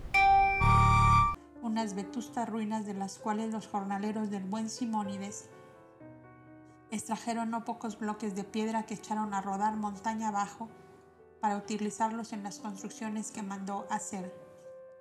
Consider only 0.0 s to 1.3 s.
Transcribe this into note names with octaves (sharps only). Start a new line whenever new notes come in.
G4 D7
D1 A#5 D6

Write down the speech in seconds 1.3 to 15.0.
unas vetustas ruinas de las cuales los jornaleros del buen Simónides extrajeron no pocos bloques de piedra que echaron a rodar montaña abajo para utilizarlos en las construcciones que mandó hacer.